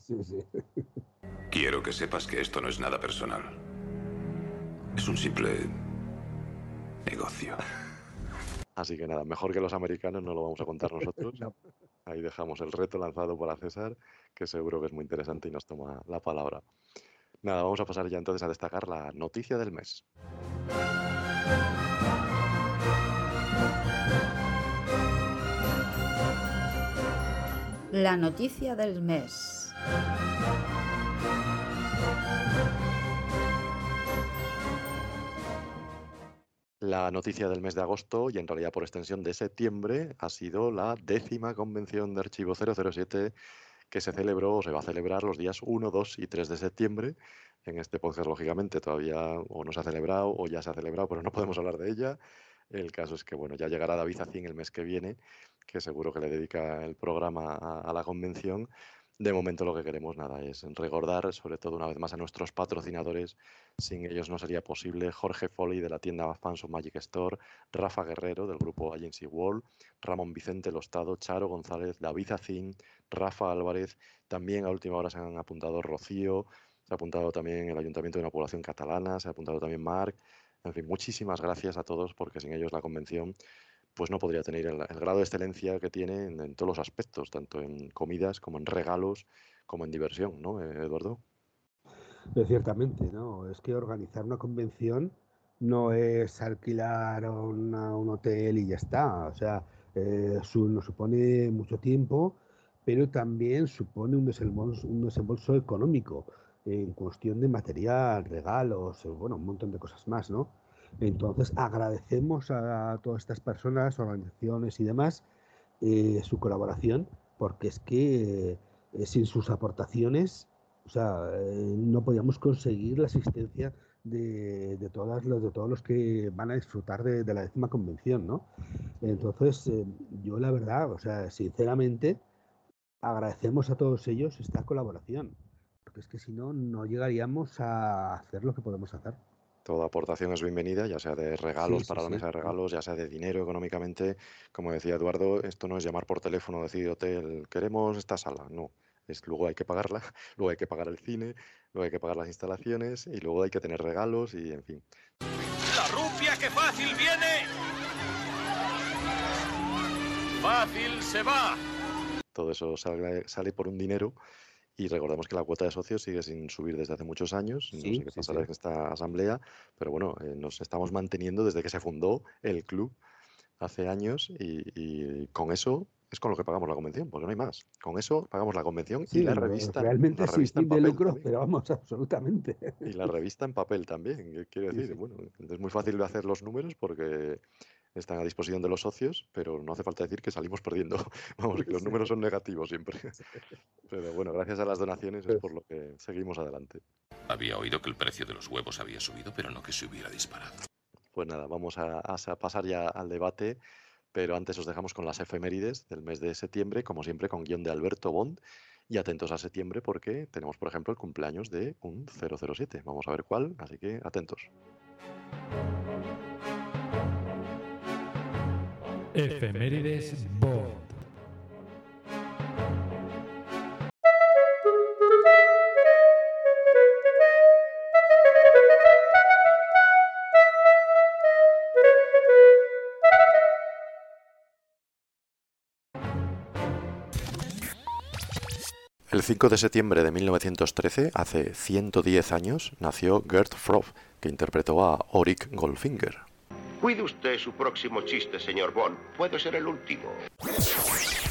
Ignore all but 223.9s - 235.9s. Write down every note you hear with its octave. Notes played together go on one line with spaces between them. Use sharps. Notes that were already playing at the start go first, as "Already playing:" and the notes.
E5
E5
C#5
G#4
G#4
A4
E5
C#5
D#5
C#5
C#5
B4
C#5
D#5
E5
D#5
C#5
D#5
C#5
B4
D#5
D#5
E5
F#5
F#5
E5
F#5
E5
E5
E5
D#5
B4
C#5
C#5
B4
E5
F#5
E5
D#5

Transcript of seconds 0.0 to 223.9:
Sí, sí. Quiero que sepas que esto no es nada personal. Es un simple negocio. Así que nada, mejor que los americanos no lo vamos a contar nosotros. Ahí dejamos el reto lanzado por César, que seguro que es muy interesante y nos toma la palabra. Nada, vamos a pasar ya entonces a destacar la noticia del mes. La noticia del mes. La noticia del mes de agosto y en realidad por extensión de septiembre ha sido la décima convención de archivo 007 que se celebró o se va a celebrar los días 1, 2 y 3 de septiembre. En este podcast, lógicamente, todavía o no se ha celebrado o ya se ha celebrado, pero no podemos hablar de ella. El caso es que bueno, ya llegará David Zacín el mes que viene, que seguro que le dedica el programa a la convención de momento lo que queremos nada es recordar, sobre todo una vez más, a nuestros patrocinadores. Sin ellos no sería posible. Jorge Foley de la tienda Fans of Magic Store, Rafa Guerrero del grupo Agency Wall, Ramón Vicente Lostado, Charo González, David Acín, Rafa Álvarez. También a última hora se han apuntado Rocío, se ha apuntado también el Ayuntamiento de una población catalana, se ha apuntado también Marc. En fin, muchísimas gracias a todos porque sin ellos la convención pues no podría tener el, grado de excelencia que tiene en, todos los aspectos, tanto en comidas como en regalos, como en diversión, ¿no, eh, Eduardo? ciertamente, ¿no? Es que organizar una convención no es alquilar un hotel y ya está. O sea, eh, nos supone mucho tiempo, pero también supone un desembolso, un desembolso económico en cuestión de material, regalos, bueno, un montón de cosas más, ¿no? Entonces agradecemos a todas estas personas, organizaciones y demás eh, su colaboración, porque es que eh, sin sus aportaciones, o sea, eh, no podíamos conseguir la asistencia de, de, todas los, de todos los que van a disfrutar de, la décima convención, ¿no? Entonces, yo la verdad, o sea, sinceramente, agradecemos a todos ellos esta colaboración, porque es que si no, no llegaríamos a hacer lo que podemos hacer. Toda aportación es bienvenida, ya sea de regalos para la mesa de regalos, ya sea de dinero económicamente. Como decía Eduardo, esto no es llamar por teléfono, decir hotel, queremos esta sala. No, es luego hay que pagarla, luego hay que pagar el cine, luego hay que pagar las instalaciones y luego hay que tener regalos y en fin. ¡La rupia que fácil viene! ¡Fácil se va! Todo eso sale, sale por un dinero y recordemos que la cuota de socios sigue sin subir desde hace muchos años. no sé qué pasará en esta asamblea, pero bueno, eh, nos estamos manteniendo desde que se fundó el club hace años y, con eso es con lo que pagamos la convención, porque no hay más. Con eso pagamos la convención y la revista. Realmente la revista de lucro, pero vamos, absolutamente. Y la revista en papel también, quiero decir. Bueno, es muy fácil de hacer los números porque están a disposición de los socios, pero no hace falta decir que salimos perdiendo. Vamos, que los números son negativos siempre. Pero bueno, gracias a las donaciones es por lo que seguimos adelante. Había oído que el precio de los huevos había subido, pero no que se hubiera disparado. Pues nada, vamos a, pasar ya al debate, pero antes os dejamos con las efemérides del mes de septiembre, como siempre con guion de Alberto Bond. Y atentos a septiembre porque tenemos, por ejemplo, el cumpleaños de un 007. Vamos a ver cuál, así que atentos. Efemérides Bond.